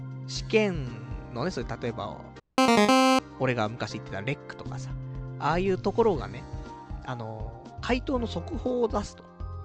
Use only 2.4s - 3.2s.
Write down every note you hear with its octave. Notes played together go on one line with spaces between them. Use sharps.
C4
A#3
G#3
C4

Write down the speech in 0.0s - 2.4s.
試験のね、それ例えば、